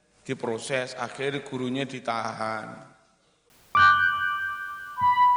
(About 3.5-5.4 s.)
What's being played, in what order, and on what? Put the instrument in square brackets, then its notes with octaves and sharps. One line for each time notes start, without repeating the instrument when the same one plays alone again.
[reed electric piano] D6 F#6 G6
[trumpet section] B5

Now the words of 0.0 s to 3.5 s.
Diproses, akhir gurunya ditahan.